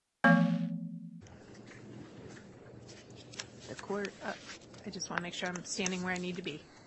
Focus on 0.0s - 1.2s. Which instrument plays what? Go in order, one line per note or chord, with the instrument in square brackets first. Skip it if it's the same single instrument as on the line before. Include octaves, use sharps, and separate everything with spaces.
[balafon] E3 F3 A3 B3 F5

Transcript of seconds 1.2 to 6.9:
The court, uh, I just want to make sure I'm standing where I need to be.